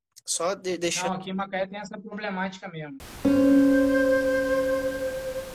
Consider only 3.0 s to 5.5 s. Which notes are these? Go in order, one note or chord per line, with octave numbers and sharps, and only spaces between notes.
C#4 C5